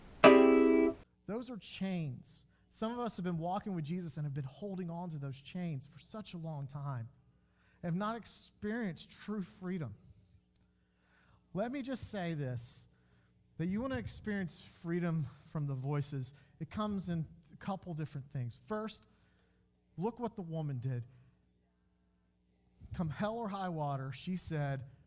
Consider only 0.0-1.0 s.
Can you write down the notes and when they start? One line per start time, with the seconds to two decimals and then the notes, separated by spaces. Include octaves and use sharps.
0.24 C4 E4 G4 G#4 D5 E5